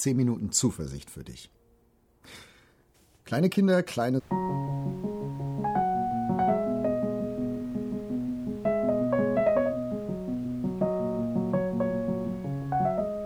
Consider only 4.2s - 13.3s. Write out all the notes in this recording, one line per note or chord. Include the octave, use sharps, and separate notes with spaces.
F#3 A#5
C#3
C#3
F#3
G#3
C#3
C#3
G#3
G#5
F#3 F#5
A#2
A#2
F#3
F#5
G#3 E5
B2
B2 D#5
G#3
G#3
B2
B2
G#3
G#3
B2
B2
G#3
G#3 E5
B2
D#5
B2
C#5
G#3
G#3 E5
D#5
B2 C#5
D#5
B2
G#3
F#3
B2
B2
F#3
F#3 D#5
A#2
A#2
F#3
F#3 C#5
A#2
C#5
A#2
F#3
F#3
C#3
C#3
F#5
F#3
E5
G#3 D#5